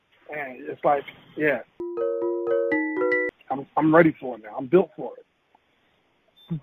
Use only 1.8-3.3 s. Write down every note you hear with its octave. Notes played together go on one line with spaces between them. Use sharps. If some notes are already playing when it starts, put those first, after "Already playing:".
Already playing: F4
A#4 C#5
F4
A#4 C#5
D#4 B6
F#4 B4
B6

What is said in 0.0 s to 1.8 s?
and it's like, yeah,